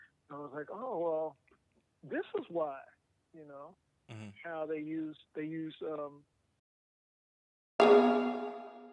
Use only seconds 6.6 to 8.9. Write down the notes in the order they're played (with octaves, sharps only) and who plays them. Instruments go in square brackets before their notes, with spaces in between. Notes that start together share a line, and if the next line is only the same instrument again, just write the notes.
[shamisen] B3 G#4 F5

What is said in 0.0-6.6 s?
And I was like, oh well, this is why, you know, Mhm. how they use they use um,